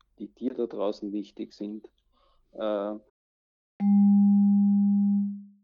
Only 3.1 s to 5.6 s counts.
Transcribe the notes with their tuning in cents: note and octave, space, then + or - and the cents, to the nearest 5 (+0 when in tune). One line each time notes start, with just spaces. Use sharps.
G3 +45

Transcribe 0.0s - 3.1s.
die dir da draußen wichtig sind, äh,